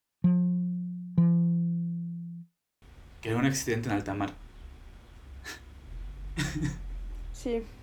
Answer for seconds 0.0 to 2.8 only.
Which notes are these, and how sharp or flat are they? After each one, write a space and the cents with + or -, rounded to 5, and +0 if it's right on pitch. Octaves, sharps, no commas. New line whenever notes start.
F3 +30
F3 -40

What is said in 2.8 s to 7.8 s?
que en un accidente en alta mar. Sí,